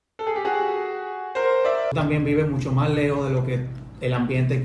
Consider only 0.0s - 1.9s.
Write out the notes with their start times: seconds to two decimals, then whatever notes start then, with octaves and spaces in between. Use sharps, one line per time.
0.19 A4
0.27 G#4
0.36 G4
0.45 F#4 G#4
1.35 A#4 C5
1.65 D5 E5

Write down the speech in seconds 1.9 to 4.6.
también vives mucho más lejos de lo que el ambiente